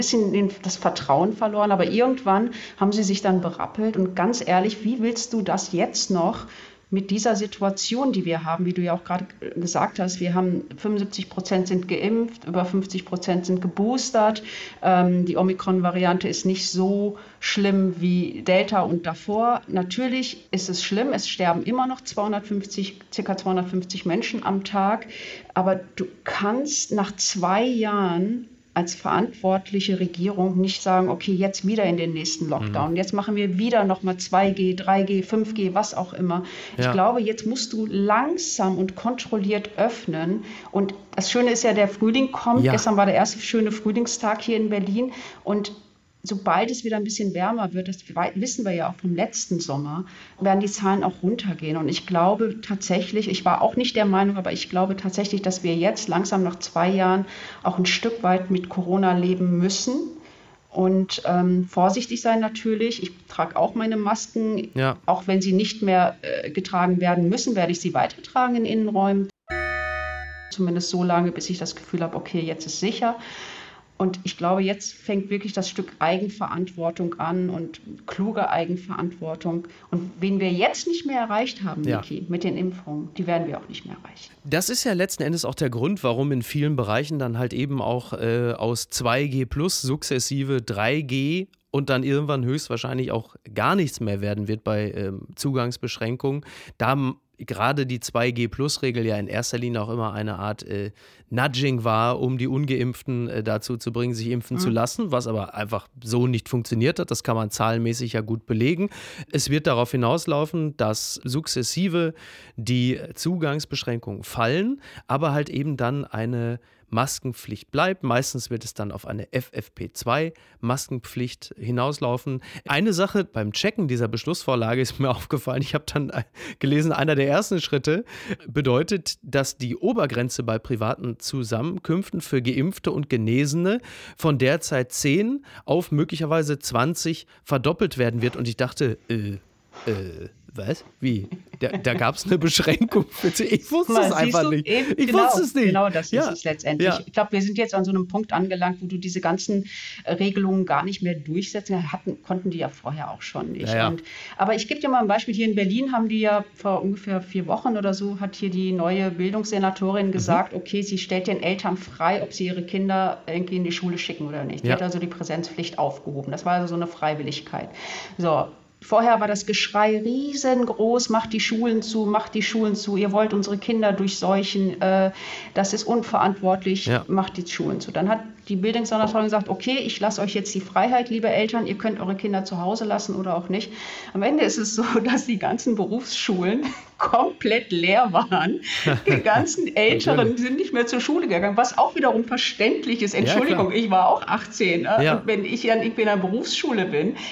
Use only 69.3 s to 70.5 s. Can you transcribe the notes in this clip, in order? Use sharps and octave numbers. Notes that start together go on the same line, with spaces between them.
D2 F4 D#5 F#5 G#6 A6 B6 C#7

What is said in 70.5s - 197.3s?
Zumindest so lange, bis ich das Gefühl habe, okay, jetzt ist sicher. Und ich glaube, jetzt fängt wirklich das Stück Eigenverantwortung an und kluge Eigenverantwortung. Und wen wir jetzt nicht mehr erreicht haben, Ja. Niki, mit den Impfungen, die werden wir auch nicht mehr erreichen. Das ist ja letzten Endes auch der Grund, warum in vielen Bereichen dann halt eben auch äh, aus 2G plus sukzessive 3G und dann irgendwann höchstwahrscheinlich auch gar nichts mehr werden wird bei ähm, Zugangsbeschränkungen. Da gerade die 2G-Plus-Regel ja in erster Linie auch immer eine Art äh, Nudging war, um die Ungeimpften äh, dazu zu bringen, sich impfen zu lassen, was aber einfach so nicht funktioniert hat. Das kann man zahlenmäßig ja gut belegen. Es wird darauf hinauslaufen, dass sukzessive die Zugangsbeschränkungen fallen, aber halt eben dann eine Maskenpflicht bleibt. Meistens wird es dann auf eine FFP2-Maskenpflicht hinauslaufen. Eine Sache beim Checken dieser Beschlussvorlage ist mir aufgefallen. Ich habe dann gelesen, einer der ersten Schritte bedeutet, dass die Obergrenze bei privaten Zusammenkünften für Geimpfte und Genesene von derzeit 10 auf möglicherweise 20 verdoppelt werden wird. Und ich dachte, äh, äh, was? Wie? Da, da gab es eine Beschränkung für Ich wusste es einfach nicht. Eben, ich genau, wusste es nicht. Genau, das ja. ist es letztendlich. Ja. Ich glaube, wir sind jetzt an so einem Punkt angelangt, wo du diese ganzen äh, Regelungen gar nicht mehr durchsetzen hatten, konnten die ja vorher auch schon nicht. Ja. Und, aber ich gebe dir mal ein Beispiel. Hier in Berlin haben die ja vor ungefähr vier Wochen oder so, hat hier die neue Bildungssenatorin Mhm. gesagt, okay, sie stellt den Eltern frei, ob sie ihre Kinder irgendwie in die Schule schicken oder nicht. Die hat also die Präsenzpflicht aufgehoben. Das war also so eine Freiwilligkeit. So, Vorher war das Geschrei riesengroß, macht die Schulen zu, macht die Schulen zu, ihr wollt unsere Kinder durchseuchen, äh, das ist unverantwortlich, Ja. macht die Schulen zu. Dann hat die Bildungssenatorin gesagt, okay, ich lasse euch jetzt die Freiheit, liebe Eltern, ihr könnt eure Kinder zu Hause lassen oder auch nicht. Am Ende ist es so, dass die ganzen Berufsschulen komplett leer waren. Die ganzen Älteren sind nicht mehr zur Schule gegangen, was auch wiederum verständlich ist. Entschuldigung, klar. ich war auch 18. Ne? Ja. Und wenn ich dann irgendwie in einer Berufsschule bin,